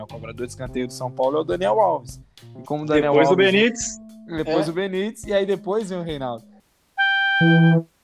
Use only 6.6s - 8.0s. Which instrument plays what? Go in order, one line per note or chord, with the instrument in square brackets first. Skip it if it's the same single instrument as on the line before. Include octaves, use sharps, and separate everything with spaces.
[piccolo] G5
[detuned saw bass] E3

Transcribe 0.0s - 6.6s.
O cobrador de escanteio do São Paulo é o Daniel Alves. E como o Daniel Depois do Alves Benítez. Depois o Benítez e aí depois vem o Reinaldo.